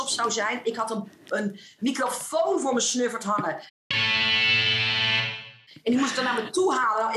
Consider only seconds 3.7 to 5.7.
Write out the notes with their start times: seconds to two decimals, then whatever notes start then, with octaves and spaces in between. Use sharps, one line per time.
3.91 A4 C#5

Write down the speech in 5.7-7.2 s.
En die moest ik dan naar me toe halen.